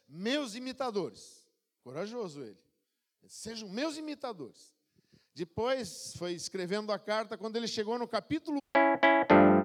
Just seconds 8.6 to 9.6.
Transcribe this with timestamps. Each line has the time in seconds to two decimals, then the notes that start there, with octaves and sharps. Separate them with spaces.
8.75 C#4 E4
9.03 C#4 E4
9.30 G2 F3 A3 D4